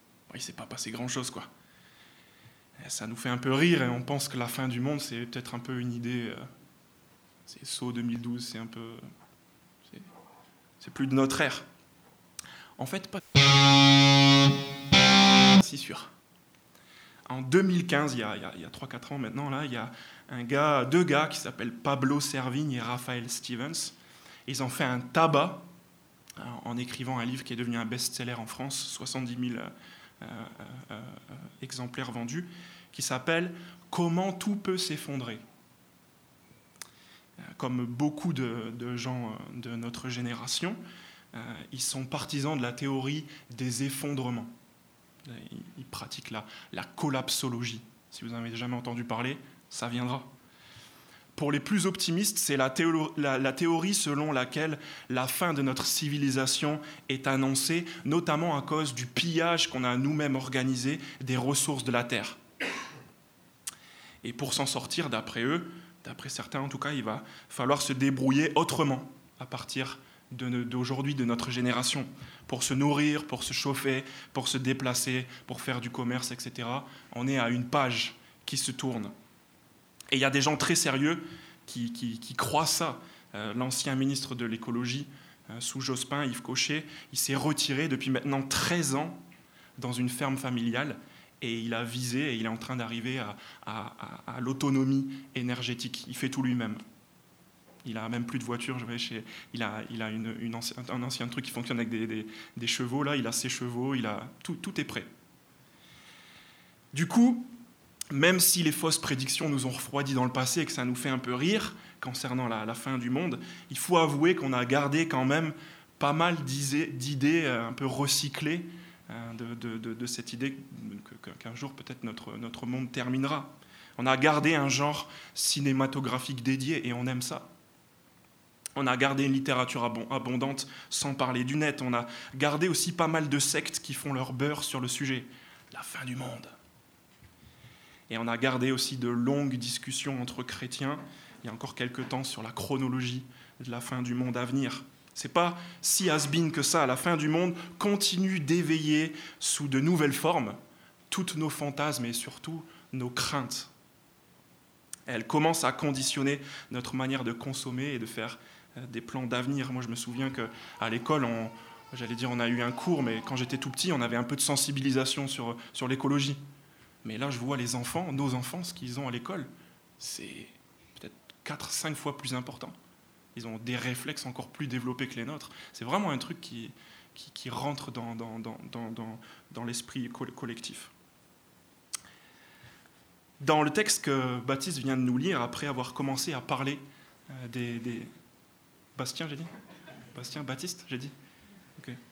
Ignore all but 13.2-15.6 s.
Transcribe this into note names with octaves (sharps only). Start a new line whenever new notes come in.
C#3
G3 C4